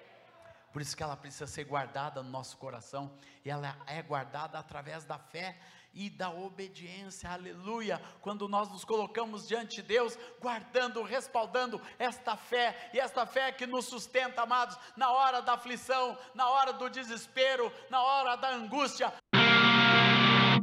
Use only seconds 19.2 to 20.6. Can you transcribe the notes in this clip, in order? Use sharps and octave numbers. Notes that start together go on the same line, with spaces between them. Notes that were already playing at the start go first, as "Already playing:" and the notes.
C2 A#3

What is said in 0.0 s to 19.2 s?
Por isso que ela precisa ser guardada no nosso coração, e ela é guardada através da fé e da obediência, aleluia. Quando nós nos colocamos diante de Deus, guardando, respaldando esta fé, e esta fé que nos sustenta, amados, na hora da aflição, na hora do desespero, na hora da angústia,